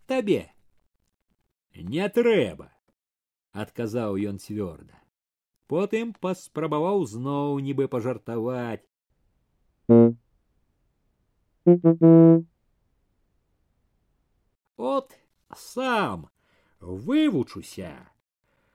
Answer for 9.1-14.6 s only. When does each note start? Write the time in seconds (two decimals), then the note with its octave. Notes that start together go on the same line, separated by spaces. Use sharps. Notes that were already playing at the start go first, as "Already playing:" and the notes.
9.89 A#2
11.67 F3
11.85 E3
12.02 E3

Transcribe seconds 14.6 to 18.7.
От сам вывучуся.